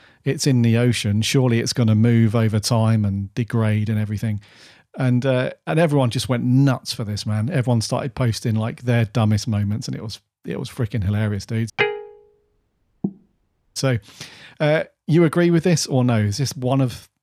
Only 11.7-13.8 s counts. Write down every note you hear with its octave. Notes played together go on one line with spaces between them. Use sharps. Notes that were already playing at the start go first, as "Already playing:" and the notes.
G#4 A#4 G5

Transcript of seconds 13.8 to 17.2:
So, uh, you agree with this or no? Is this one of